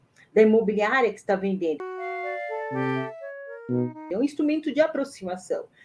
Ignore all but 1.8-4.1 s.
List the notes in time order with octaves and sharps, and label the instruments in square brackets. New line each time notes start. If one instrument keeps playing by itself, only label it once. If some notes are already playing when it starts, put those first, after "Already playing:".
Already playing: [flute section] F#4
F5
D5
A4
[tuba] C3 [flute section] G4
[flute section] E5
C#5
A#4
[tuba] B2 [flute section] D#4
[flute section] D#4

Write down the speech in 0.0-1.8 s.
da imobiliária que está vendendo.